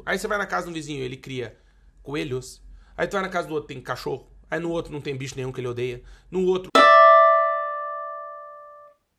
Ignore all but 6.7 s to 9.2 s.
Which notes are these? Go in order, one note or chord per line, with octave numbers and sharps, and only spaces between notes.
D5 E5